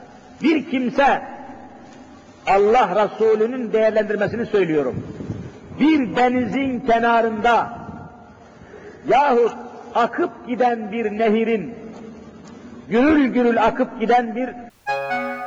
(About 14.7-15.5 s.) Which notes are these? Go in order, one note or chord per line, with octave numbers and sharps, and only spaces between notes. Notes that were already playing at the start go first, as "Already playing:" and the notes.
C#3 G#5
B3 F#5